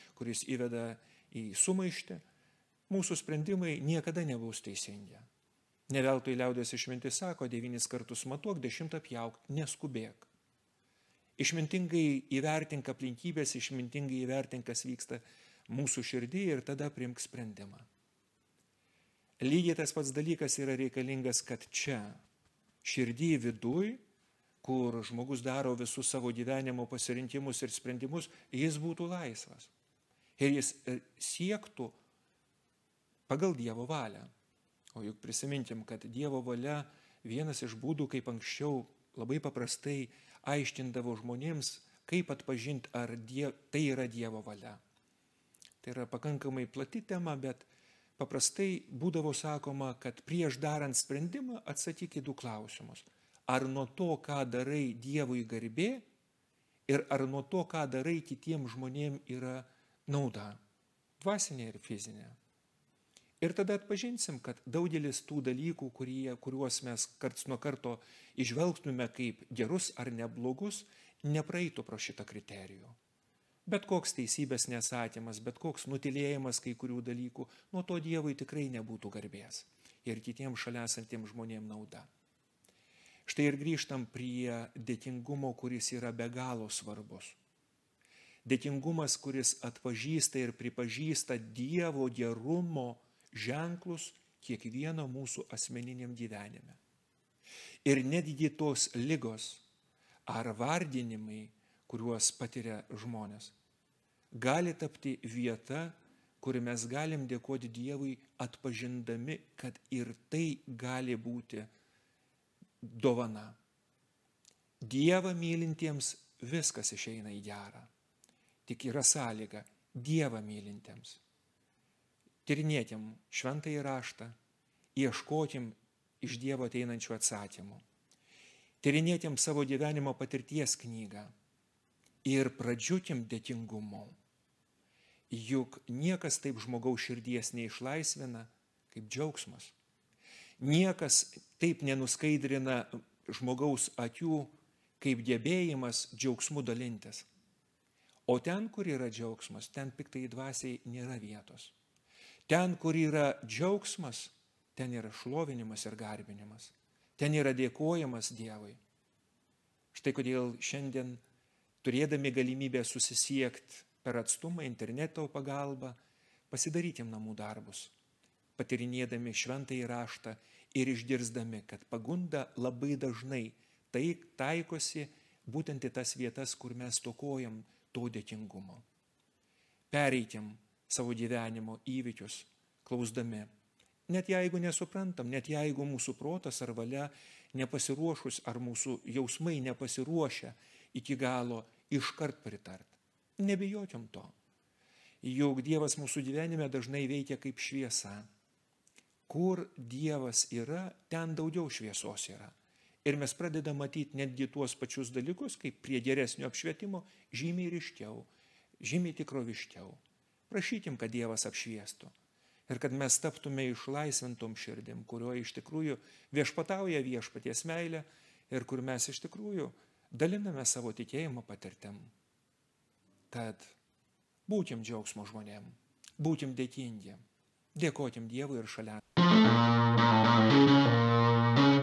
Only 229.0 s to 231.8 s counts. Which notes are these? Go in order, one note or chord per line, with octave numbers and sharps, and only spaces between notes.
F3
A3
A#2
A#2
A2
A#2
A2
C#3
C#3
A#2
C#3